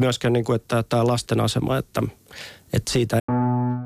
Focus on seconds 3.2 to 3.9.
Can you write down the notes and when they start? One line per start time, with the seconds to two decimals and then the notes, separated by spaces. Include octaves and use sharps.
3.28 B2